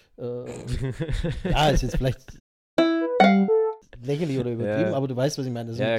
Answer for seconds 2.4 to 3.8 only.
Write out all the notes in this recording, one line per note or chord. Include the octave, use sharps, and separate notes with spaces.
E4
B4
G3 F5 F#5
A4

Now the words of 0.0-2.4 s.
Äh, ja, ist jetzt vielleicht